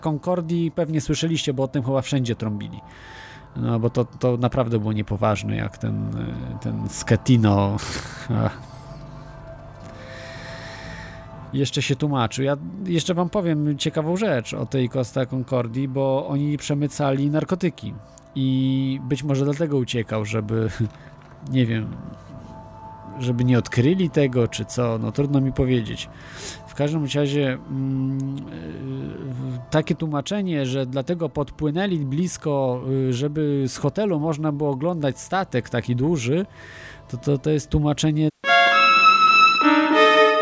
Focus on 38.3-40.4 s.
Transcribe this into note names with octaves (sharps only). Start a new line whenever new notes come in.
C#5 F5
E6
E6
D4 D#4
A4 D#5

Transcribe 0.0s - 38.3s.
Concordii pewnie słyszeliście, bo o tym chyba wszędzie trąbili. No bo to, to naprawdę było niepoważne, jak ten, ten Sketino jeszcze się tłumaczył. Ja jeszcze wam powiem ciekawą rzecz o tej Costa Concordii, bo oni przemycali narkotyki i być może dlatego uciekał, żeby nie wiem, żeby nie odkryli tego, czy co, no trudno mi powiedzieć. W każdym razie mm, takie tłumaczenie, że dlatego podpłynęli blisko, y, żeby z hotelu można było oglądać statek taki duży, to, to, to jest tłumaczenie